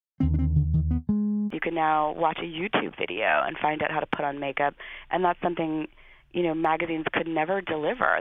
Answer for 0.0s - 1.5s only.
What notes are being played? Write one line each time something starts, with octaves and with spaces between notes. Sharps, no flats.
D#2 D3 C4
D4
C4
D3
D#3
B3
G#3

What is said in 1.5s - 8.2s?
You can now watch a YouTube video and find out how to put on makeup, and that's something you know magazines could never deliver.